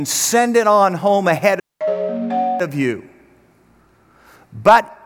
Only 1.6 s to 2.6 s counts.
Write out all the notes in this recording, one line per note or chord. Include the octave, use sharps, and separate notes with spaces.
D#5
F#3 G#4 C#5
A#3
C#4 C#5 F#5